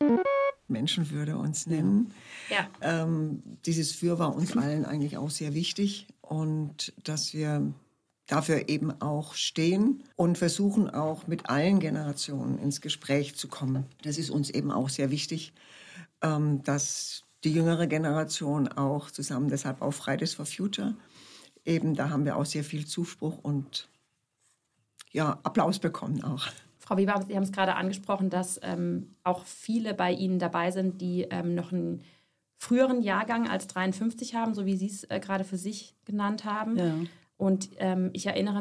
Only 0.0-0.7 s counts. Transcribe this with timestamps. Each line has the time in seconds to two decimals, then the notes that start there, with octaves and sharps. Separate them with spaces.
0.01 D4
0.09 A#3
0.17 F#4
0.25 C#5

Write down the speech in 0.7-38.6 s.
Menschenwürde uns nennen. Ja. Ähm, dieses Für war uns allen eigentlich auch sehr wichtig und dass wir dafür eben auch stehen und versuchen auch mit allen Generationen ins Gespräch zu kommen. Das ist uns eben auch sehr wichtig, ähm, dass die jüngere Generation auch zusammen, deshalb auch Fridays for Future, eben da haben wir auch sehr viel Zuspruch und ja, Applaus bekommen auch. Frau Weber, Sie haben es gerade angesprochen, dass ähm, auch viele bei Ihnen dabei sind, die ähm, noch einen früheren Jahrgang als 53 haben, so wie Sie es äh, gerade für sich genannt haben. Ja. Und ähm, ich erinnere